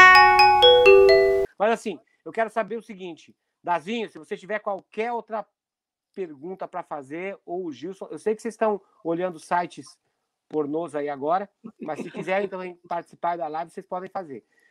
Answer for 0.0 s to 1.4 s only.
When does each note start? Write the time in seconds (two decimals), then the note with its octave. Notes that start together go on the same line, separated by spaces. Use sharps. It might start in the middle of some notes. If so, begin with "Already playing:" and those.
Already playing: F#4 C#6
0.15 G#5
0.39 G#5
0.62 B4
0.86 G4
1.09 E5